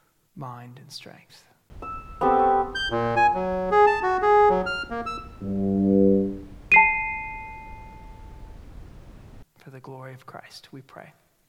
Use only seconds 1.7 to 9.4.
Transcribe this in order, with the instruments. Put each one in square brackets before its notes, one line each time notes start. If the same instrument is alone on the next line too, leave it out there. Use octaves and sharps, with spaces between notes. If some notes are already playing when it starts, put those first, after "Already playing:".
[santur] E6
B3 C4 G4 A4
C#6
[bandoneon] G6
A#2
G#5
F#3
G#4
A5
F#4
G#4
F#3
F6
A#3
E6
[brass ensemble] G2
[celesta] A5 C7 D#7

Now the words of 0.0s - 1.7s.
mind, and strength.